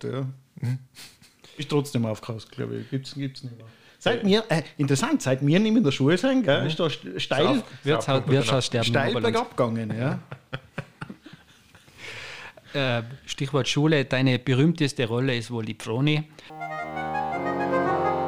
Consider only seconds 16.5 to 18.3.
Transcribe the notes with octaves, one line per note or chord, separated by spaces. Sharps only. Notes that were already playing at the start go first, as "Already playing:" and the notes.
Already playing: D#3
F5
D#5
D#2 D#3 F5
F#5
G#5
F#2 C#3 F3 F5
D#5
G#5
C5
F2 C3 D#3 F#4
G#4